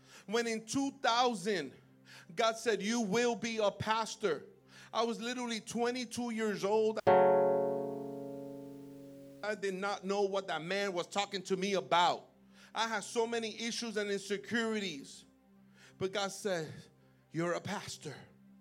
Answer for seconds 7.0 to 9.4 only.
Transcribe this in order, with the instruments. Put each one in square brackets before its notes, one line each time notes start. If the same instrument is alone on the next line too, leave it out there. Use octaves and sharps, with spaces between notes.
[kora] C#3 F#3 A3